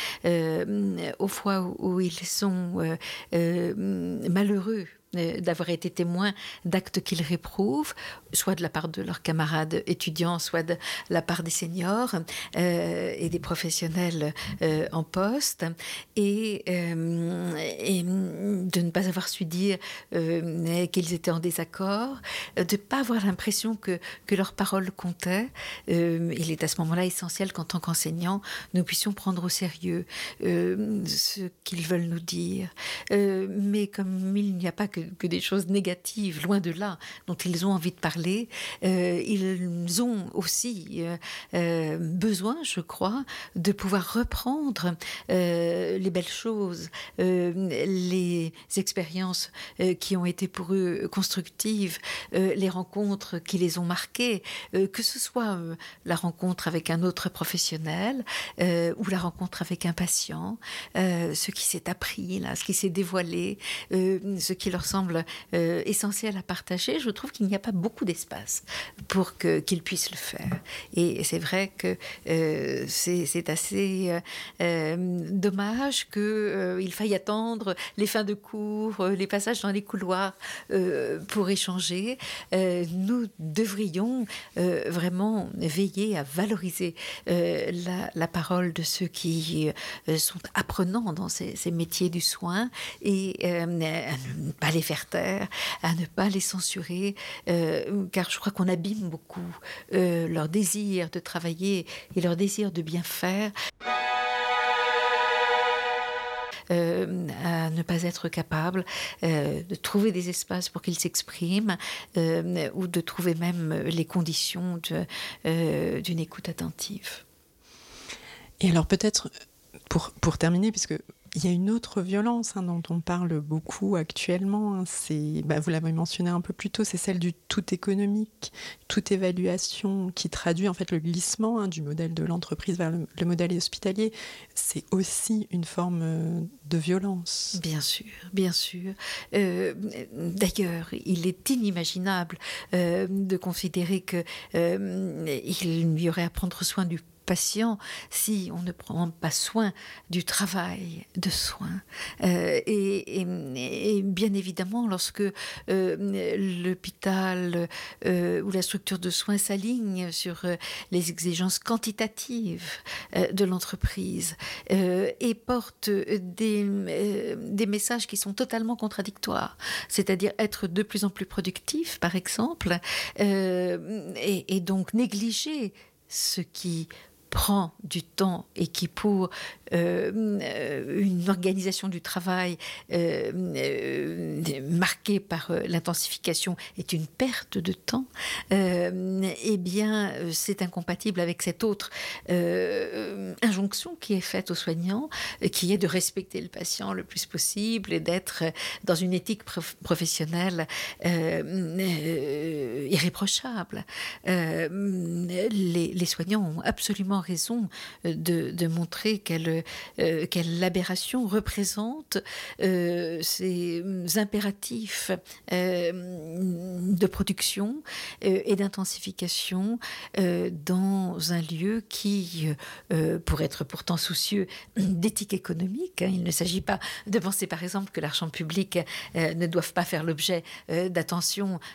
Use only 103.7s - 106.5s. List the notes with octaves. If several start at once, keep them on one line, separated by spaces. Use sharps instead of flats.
B4 D#5 F#5 G#5 A5 B5